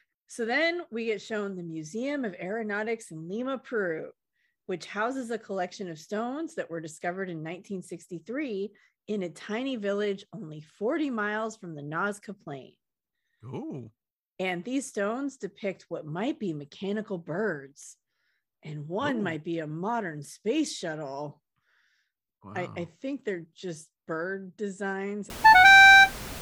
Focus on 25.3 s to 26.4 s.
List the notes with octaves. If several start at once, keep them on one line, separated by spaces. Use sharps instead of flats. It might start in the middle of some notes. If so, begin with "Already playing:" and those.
A5
F#5
G5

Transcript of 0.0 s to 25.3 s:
So then we get shown the Museum of Aeronautics in Lima, Peru, which houses a collection of stones that were discovered in 1963 in a tiny village only 40 miles from the Nazca Plain. Oh, And these stones depict what might be mechanical birds, and one Ooh. might be a modern space shuttle. wow. I, I think they're just bird designs.